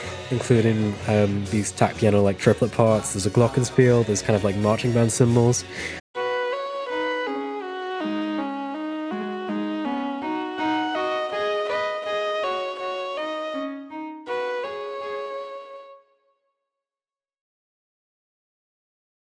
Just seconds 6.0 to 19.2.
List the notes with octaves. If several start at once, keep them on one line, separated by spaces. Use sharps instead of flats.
F#4 B4
C#5
D#4 B4
C#4 G#4
F#4
G#3 D#4
C#4
D#4
G#3 F#4
G#3 D#4
B3 C#4
D#4 F#4
D#4 F#5
F#4 D#5
G#4 D#5
B4 D#5
G#4 D#5
F#4 C#5
F#4 C#5
D#4 D#5
C#4
D#4
F#4 B4
G#4 C#5
G#4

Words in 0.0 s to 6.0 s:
including um, these tack piano like triplet parts. There's a glockenspiel. There's kind of like marching band cymbals.